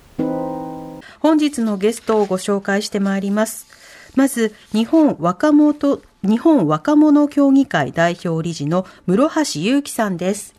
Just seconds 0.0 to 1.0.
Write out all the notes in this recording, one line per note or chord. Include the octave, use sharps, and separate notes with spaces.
E3 C4 D#4 B4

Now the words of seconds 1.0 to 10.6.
本日のゲストをご紹介してまいります。まず、日本若者、日本若者協議会代表理事の室橋祐樹さんです。